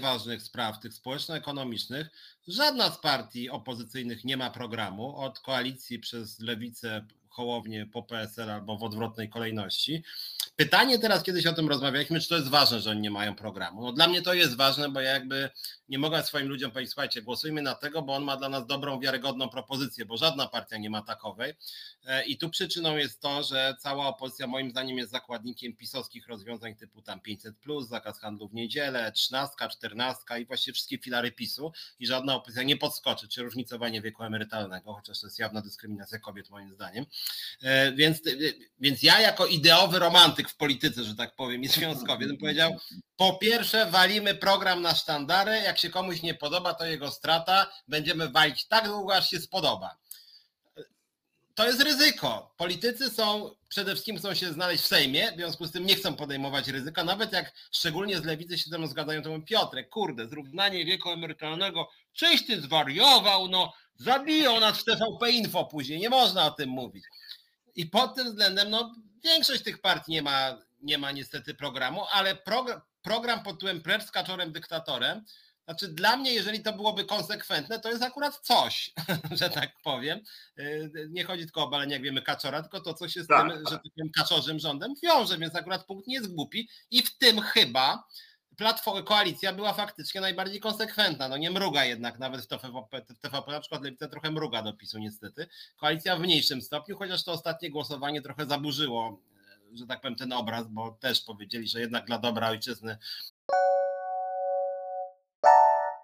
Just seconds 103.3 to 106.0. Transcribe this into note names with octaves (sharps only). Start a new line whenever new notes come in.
C#5 F#5
D5 E5 F#5 A5 A#5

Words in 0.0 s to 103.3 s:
ważnych spraw, tych społeczno-ekonomicznych, żadna z partii opozycyjnych nie ma programu, od koalicji przez lewicę, Hołownię po PSL albo w odwrotnej kolejności. Pytanie teraz, kiedyś o tym rozmawialiśmy, czy to jest ważne, że oni nie mają programu. No dla mnie to jest ważne, bo ja jakby nie mogę swoim ludziom powiedzieć, słuchajcie, głosujmy na tego, bo on ma dla nas dobrą, wiarygodną propozycję, bo żadna partia nie ma takowej. E, I tu przyczyną jest to, że cała opozycja moim zdaniem jest zakładnikiem pisowskich rozwiązań typu tam 500+, zakaz handlu w niedzielę, 13, 14 i właściwie wszystkie filary PiSu i żadna opozycja nie podskoczy, czy różnicowanie wieku emerytalnego, chociaż to jest jawna dyskryminacja kobiet moim zdaniem. E, więc, e, więc ja jako ideowy romantyk w polityce, że tak powiem, i związkowiec bym powiedział, po pierwsze walimy program na sztandary, jak się komuś nie podoba, to jego strata, będziemy walić tak długo, aż się spodoba to jest ryzyko. Politycy są, przede wszystkim chcą się znaleźć w Sejmie, w związku z tym nie chcą podejmować ryzyka, nawet jak szczególnie z lewicy się ze mną zgadzają, to mówią, Piotrek, kurde, zrównanie wieku emerytalnego, czyś ty zwariował, no zabiją nas w TVP Info później, nie można o tym mówić. I pod tym względem, no większość tych partii nie ma, nie ma niestety programu, ale program, program pod tytułem precz z kaczorem dyktatorem, znaczy, dla mnie, jeżeli to byłoby konsekwentne, to jest akurat coś, że tak powiem. Y, nie chodzi tylko o obalenie, jak wiemy, kaczora, tylko to, co się z tak, tym, tak. że tak powiem, kaczorzym rządem wiąże, więc akurat punkt nie jest głupi i w tym chyba platforma, koalicja była faktycznie najbardziej konsekwentna. No nie mruga jednak nawet w TVP, w TVP na przykład Lewica trochę mruga do PiSu niestety. Koalicja w mniejszym stopniu, chociaż to ostatnie głosowanie trochę zaburzyło że tak powiem, ten obraz, bo też powiedzieli, że jednak dla dobra ojczyzny y,